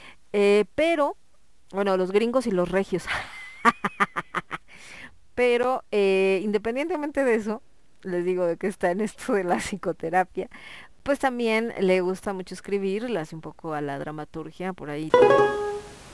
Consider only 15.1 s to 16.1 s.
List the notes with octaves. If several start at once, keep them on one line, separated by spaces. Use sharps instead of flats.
B4
G#4
C#5
G#4